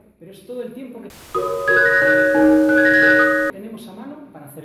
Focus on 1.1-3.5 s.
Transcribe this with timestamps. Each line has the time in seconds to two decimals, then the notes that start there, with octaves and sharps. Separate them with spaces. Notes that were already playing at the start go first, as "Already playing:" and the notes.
1.35 F#4 A#4 C#5 D#6
1.68 F#4 A#4 C#5 G#6
1.76 F#6
1.85 A#6
1.93 G#6
2.02 D#4 A#4 C#5 F#6
2.35 D#4 A#4 C#5
2.68 D#4 A#4 C#5 F#6
2.78 G#6
2.85 A#6
2.94 G#6
3.02 D#4 A#4 C#5 F#6
3.19 D#6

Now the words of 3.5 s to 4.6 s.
tenemos a mano para hacer